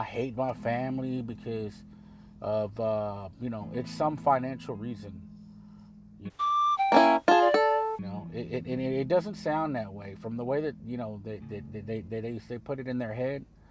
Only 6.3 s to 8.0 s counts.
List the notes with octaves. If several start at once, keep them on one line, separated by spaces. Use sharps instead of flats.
D6
G5
A#3 C#4 E4
F4 G#4 A5
D5
A4